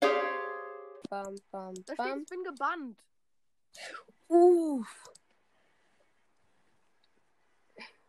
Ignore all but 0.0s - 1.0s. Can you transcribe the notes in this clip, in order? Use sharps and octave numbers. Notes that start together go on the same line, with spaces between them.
G4 G#4 C5 C#5 F5